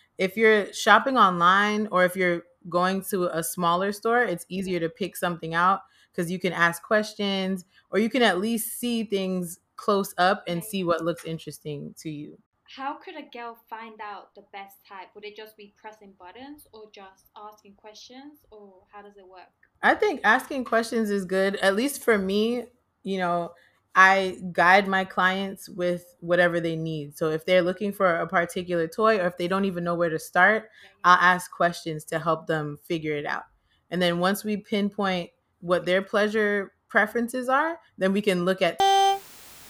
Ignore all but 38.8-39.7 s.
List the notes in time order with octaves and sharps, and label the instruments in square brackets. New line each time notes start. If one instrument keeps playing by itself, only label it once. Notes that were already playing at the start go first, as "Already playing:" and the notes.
Already playing: [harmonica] G4